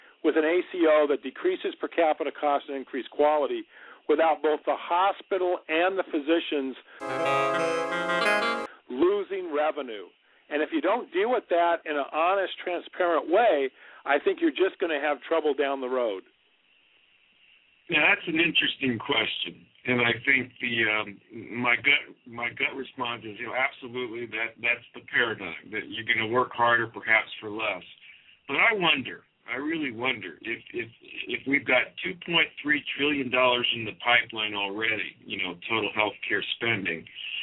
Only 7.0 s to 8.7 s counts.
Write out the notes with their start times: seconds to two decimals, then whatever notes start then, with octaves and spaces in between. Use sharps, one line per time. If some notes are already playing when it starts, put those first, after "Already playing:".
Already playing: C#4 E4 G#4 C5 E5
7.08 C3
7.19 E3
7.25 C#3
7.54 F3
7.58 E3
7.91 F3
8.08 F3
8.21 A#3
8.25 G#3
8.42 A#3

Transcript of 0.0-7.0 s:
with an ACO that decreases per capita cost and increase quality without both the hospital and the physicians